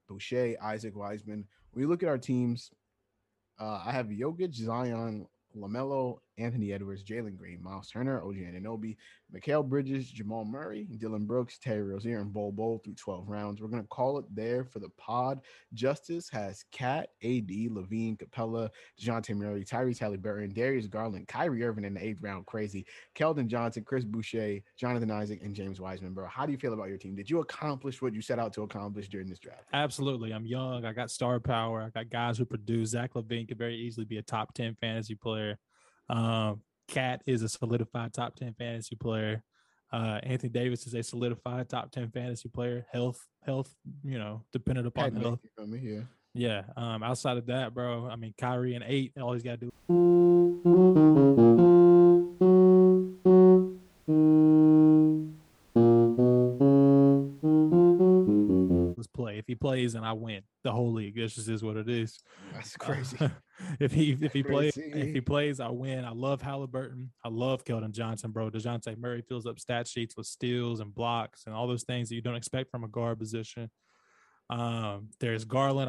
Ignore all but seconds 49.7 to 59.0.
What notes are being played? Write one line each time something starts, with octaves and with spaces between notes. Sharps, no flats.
F3
F3
F#3
D#3
C#3
A#2
F3
F#3
F#3
D#3
A#2
B2
C#3
D#3
F3
F#3
G#2
F#2
F2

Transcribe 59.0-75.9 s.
is play. If he plays, and I win the whole league. This just is what it is. That's crazy. if he if he plays if he plays, I win. I love Haliburton. I love Keldon Johnson, bro. Dejounte Murray fills up stat sheets with steals and blocks and all those things that you don't expect from a guard position. Um, there's Garland.